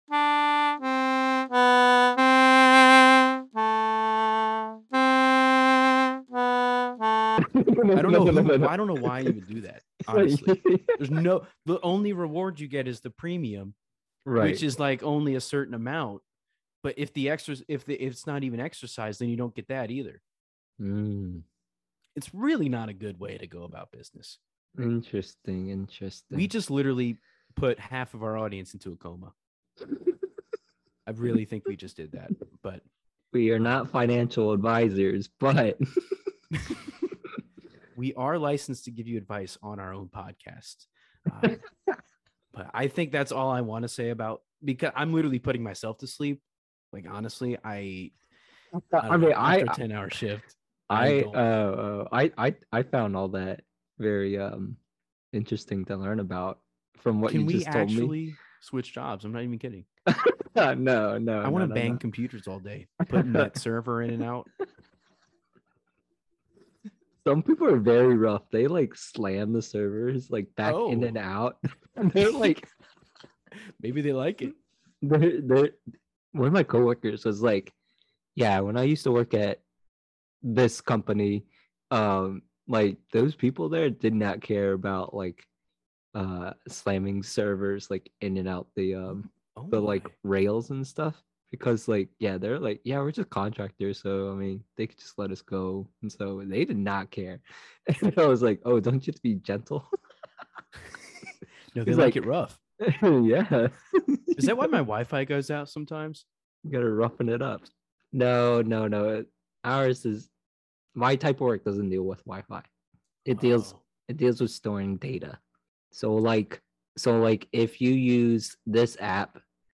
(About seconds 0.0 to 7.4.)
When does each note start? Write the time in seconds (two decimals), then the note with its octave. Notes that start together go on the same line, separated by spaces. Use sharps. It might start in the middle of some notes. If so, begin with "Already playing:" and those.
0.11 D4
0.80 C4
1.49 B3
2.18 C4
3.56 A3
4.94 C4
6.31 B3
7.00 A3